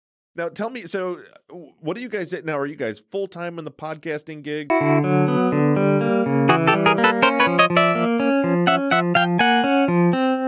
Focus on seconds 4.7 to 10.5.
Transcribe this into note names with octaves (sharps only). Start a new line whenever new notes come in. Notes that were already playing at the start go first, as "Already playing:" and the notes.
Already playing: E4 F#4
D3
F#3
B3
D3
G3
A#3
C#3
E3 F#4 G#4
G4 A4
G3
G#4 A#4
A#3
A4 B4
C#4 A#4 C5
B4 C#5
F3
C#5 D#5
F3
D5 E5
A#3
C#4
F3
C#4 E5 F#5
F3 E5 F#5
F3 F5 G5
A#3 F#5 G#5
C#4
F3
C4